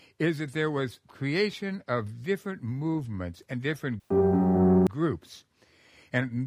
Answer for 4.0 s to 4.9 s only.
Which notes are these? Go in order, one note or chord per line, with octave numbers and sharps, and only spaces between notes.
F#2 G4
F#2
F#3